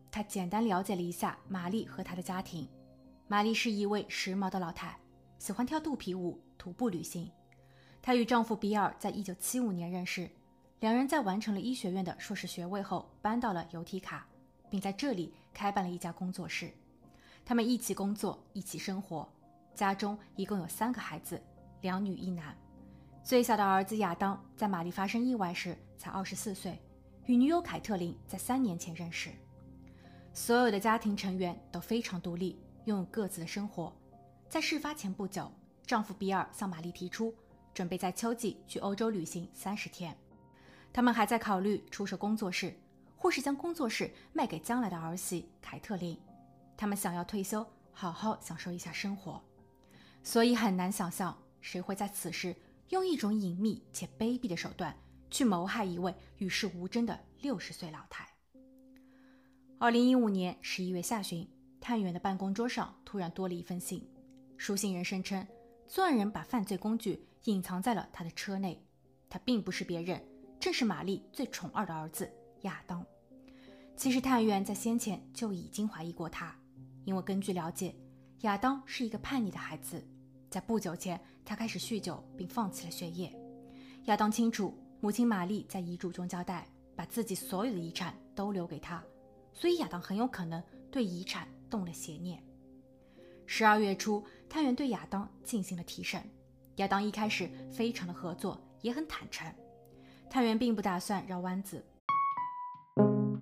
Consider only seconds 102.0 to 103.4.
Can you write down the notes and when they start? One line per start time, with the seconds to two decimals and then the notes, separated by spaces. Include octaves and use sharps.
102.09 C#6
102.37 B5
102.97 C3 G#3